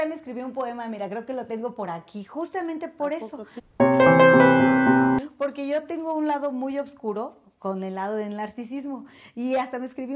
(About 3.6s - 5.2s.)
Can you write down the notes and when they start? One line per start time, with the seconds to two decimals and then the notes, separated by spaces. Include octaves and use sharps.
3.80 C3 C#5
4.00 C5
4.06 E3
4.19 C5
4.33 C3
4.40 B4
4.60 C3
4.86 C3